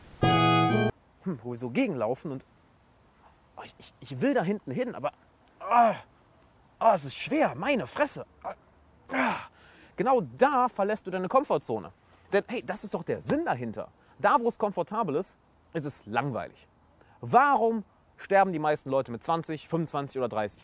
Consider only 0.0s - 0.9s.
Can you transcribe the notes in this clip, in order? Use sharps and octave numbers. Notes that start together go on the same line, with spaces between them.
A#2 E3 G#4 F#5
A#2 G#3 A3 G5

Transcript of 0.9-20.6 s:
hm, wo wir so gegenlaufen und oh, ich, ich will da hinten hin, aber oh, oh, es ist schwer, meine Fresse. Genau da verlässt du deine Komfortzone. Denn hey, das ist doch der Sinn dahinter. Da, wo es komfortabel ist, ist es langweilig. Warum sterben die meisten Leute mit 20, 25 oder 30?